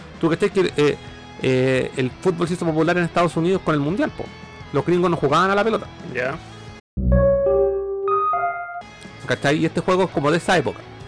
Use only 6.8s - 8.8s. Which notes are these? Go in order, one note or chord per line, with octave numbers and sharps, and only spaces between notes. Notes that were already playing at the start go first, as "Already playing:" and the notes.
B1
C#5
G4
D#6
F5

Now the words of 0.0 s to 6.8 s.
Tú que que eh, eh, el fútbol se hizo popular en Estados Unidos con el Mundial, po. Los gringos no jugaban a la pelota, Ya.